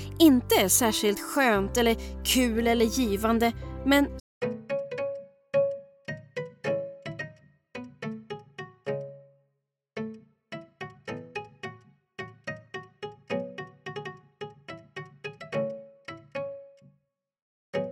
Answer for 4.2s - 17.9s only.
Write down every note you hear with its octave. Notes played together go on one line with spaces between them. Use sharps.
D#3 A3 B3 D#4 B4
C#4 C#5
B4
C#4 C#5
C#4 C#5
D#4 D#5
B4 B5
E3 G#3 C#4 E4 A4 A5
E4 E5
D#4 D#5
B3 B4
A3 A4
G#4
F#4
C#3 G#3 D#4
A3 A4
E4 E5
F#4 F#5
E3 B3 D#4 A4 A5
G#4 G#5
F#4 F#5
F#4 F#5
D#4 D#5
F#4
G#4
B2 F#3 B3 D#4 G#4
F#4
F#4
G#4
F#4
G#4
E4 E5
F#4 F#5
G#4 G#5
E5
D#3 A3 C#4 E4 F#4 F#5
E4 E5
C#4 C#5
F#3 B3 D#4 G#4